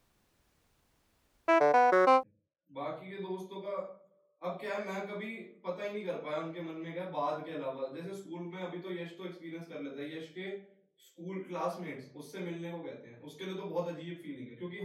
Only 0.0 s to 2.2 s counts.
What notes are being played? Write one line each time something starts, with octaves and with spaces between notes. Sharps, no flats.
E4
D3
B3
F#3
C4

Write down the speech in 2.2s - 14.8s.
बाकी के दोस्तों का अब क्या है मैं कभी पता ही नहीं कर पाया उनके मन में क्या बाद के अलावा। जैसे स्कूल में अभी तो यश तो एक्सपीरियंस कर लेता है। यश के स्कूल क्लासमेट्स उससे मिलने को कहते हैं। उसके लिए तो बहुत अजीब फीलिंग है क्योंकि